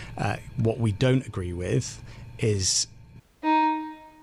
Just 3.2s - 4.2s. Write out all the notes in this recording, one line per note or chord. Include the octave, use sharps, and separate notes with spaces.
D#4